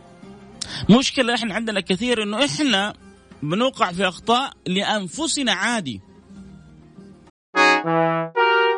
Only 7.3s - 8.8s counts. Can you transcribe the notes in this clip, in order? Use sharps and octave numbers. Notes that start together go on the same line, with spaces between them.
F#3 C#4 D#4 F#4 G#4
E3
F#4 G4 A#4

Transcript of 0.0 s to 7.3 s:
مشكلة إحنا عندنا كثير إنه إحنا بنوقع في أخطاء لأنفسنا عادي.